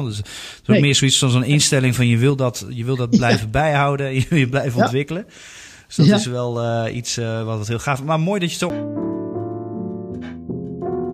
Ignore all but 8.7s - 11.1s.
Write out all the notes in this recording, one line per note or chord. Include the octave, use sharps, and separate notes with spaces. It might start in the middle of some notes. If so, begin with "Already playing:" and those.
Already playing: A2 D4
F#3 A3 E4
A2 F4
F#3 A3
E2
C3 F3 G#3
F4
E2 F#4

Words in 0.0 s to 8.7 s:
Dus het is Nee. meer zoiets van zo'n instelling van je wil dat, je wil dat blijven bijhouden, je wil je blijven Ja. ontwikkelen. Dus dat Ja. is wel eh, iets eh, wat het heel gaaf Maar mooi dat je het zo